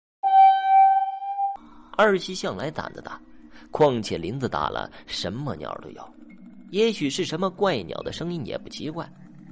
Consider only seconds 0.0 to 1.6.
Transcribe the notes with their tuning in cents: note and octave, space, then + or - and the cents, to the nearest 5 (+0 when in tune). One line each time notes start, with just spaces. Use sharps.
G5 -20
G5 +20